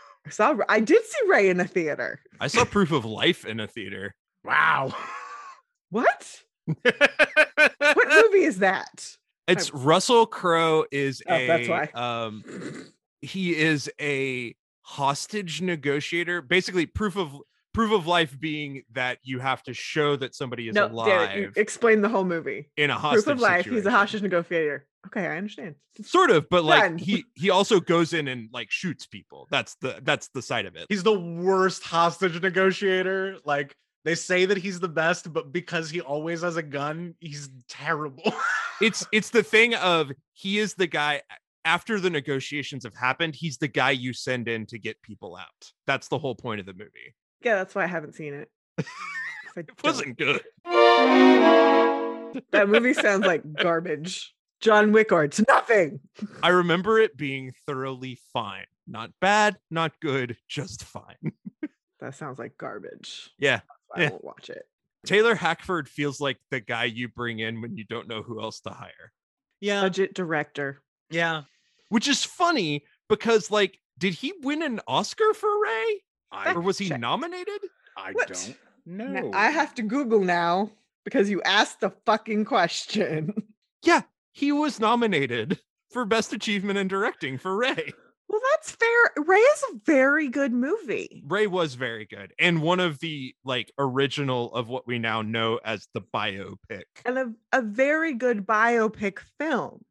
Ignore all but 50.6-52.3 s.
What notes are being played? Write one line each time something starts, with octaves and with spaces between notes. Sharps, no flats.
F4 A#4 D5
C4 D#4 F#4
A#3 C#4 E4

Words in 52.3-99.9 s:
That movie sounds like garbage. John Wick or it's nothing. i remember it being thoroughly fine not bad not good just fine That sounds like garbage. Yeah, That's why yeah. I won't watch it. taylor hackford feels like the guy you bring in when you don't know who else to hire yeah, Budget director. yeah. which is funny because like did he win an oscar for ray I or was he checked. nominated I What? don't know. Now, I have to Google now because you asked the fucking question. yeah he was nominated for best achievement in directing for ray Well, that's fair. Ray is a very good movie. Ray was very good and one of the like original of what we now know as the biopic. and a, a very good biopic film.